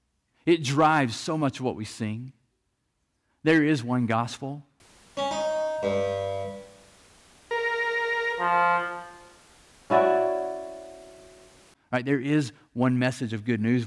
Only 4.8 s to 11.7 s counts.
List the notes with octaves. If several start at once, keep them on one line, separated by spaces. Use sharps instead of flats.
C#4
D#4
G2
A#4
F3
C#4 E4 F#4 D5